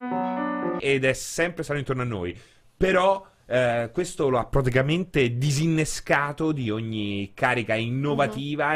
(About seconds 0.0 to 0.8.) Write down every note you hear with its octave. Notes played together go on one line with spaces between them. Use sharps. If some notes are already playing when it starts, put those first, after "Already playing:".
Already playing: B3
F#3
D4
F3